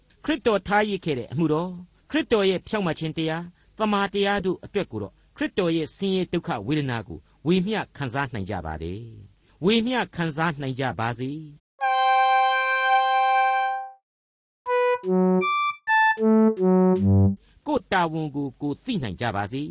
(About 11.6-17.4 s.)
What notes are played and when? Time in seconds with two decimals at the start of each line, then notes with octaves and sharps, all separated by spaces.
11.82 C5 G5
14.67 B4
15.06 F#3
15.41 D6
15.88 A5
16.19 A3
16.59 F#3
16.98 G2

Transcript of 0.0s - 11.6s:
ခရစ်တော်ထားရခဲ့တဲ့အမှုတော်ခရစ်တော်ရဲ့ဖြောင့်မခြင်းတရားတမာတရားတို့အတွက်ကိုတော့ခရစ်တော်ရဲ့ဆင်းရဲဒုက္ခဝေဒနာကိုဝေမျှခံစားနိုင်ကြပါလေဝေမျှခံစားနိုင်ကြပါစေ